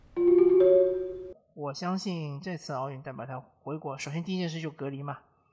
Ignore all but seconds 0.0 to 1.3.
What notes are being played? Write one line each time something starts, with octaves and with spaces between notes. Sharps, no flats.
F4
F#4
G4
F#4
C#5